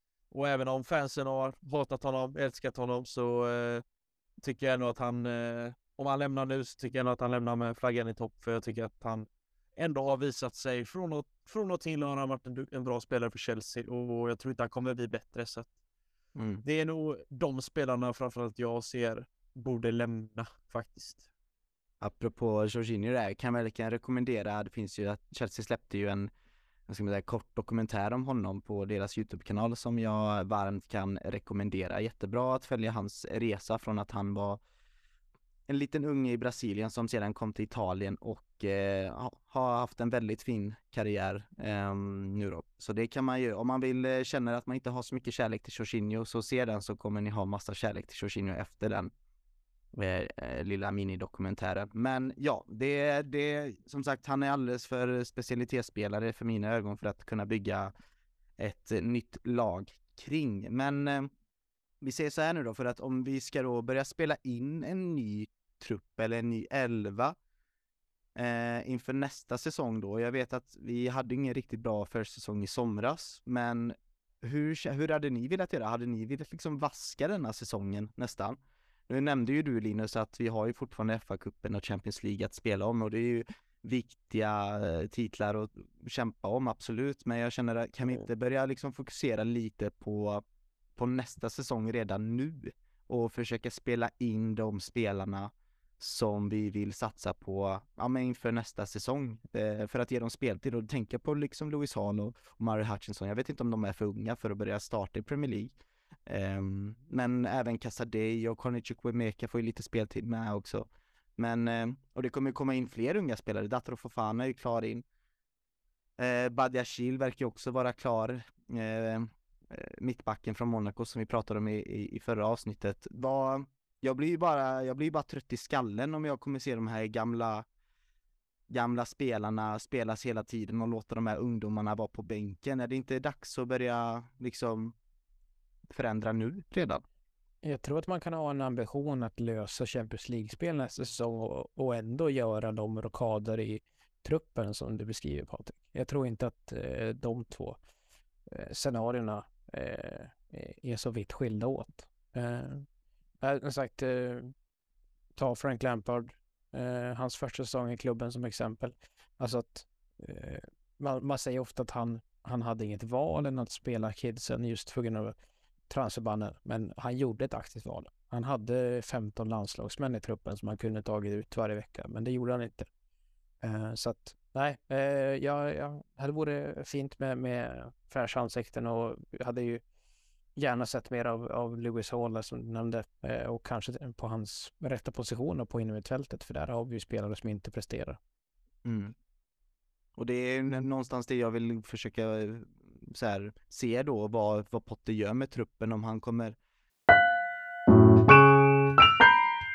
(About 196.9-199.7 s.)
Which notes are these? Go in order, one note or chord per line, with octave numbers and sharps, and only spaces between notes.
F5 F#6 B6
F#2 A2
C#3 G#4 C#6 F#6 D7 E7
E6 D7 F7
A#5 B5 G6 C7